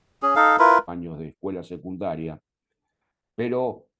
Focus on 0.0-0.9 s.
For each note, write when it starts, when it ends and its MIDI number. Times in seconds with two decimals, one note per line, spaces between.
0.22 0.34 61
0.22 0.34 68
0.36 0.56 63
0.36 0.56 69
0.36 0.56 77
0.59 0.78 64
0.59 0.78 65
0.59 0.78 70
0.59 0.78 71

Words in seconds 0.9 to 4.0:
años de escuela secundaria, pero